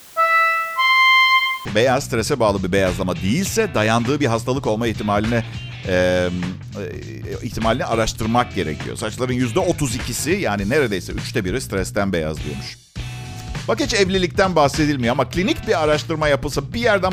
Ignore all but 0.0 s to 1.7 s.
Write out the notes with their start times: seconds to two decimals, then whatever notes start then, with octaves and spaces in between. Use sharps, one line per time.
0.18 E5
0.78 C6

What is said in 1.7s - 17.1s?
veya strese bağlı bir beyazlama değilse dayandığı bir hastalık olma ihtimaline e, ihtimalini araştırmak gerekiyor. Saçların %32'si yani neredeyse üçte biri stresten beyazlıyormuş. Bak hiç evlilikten bahsedilmiyor ama klinik bir araştırma yapılsa bir yerden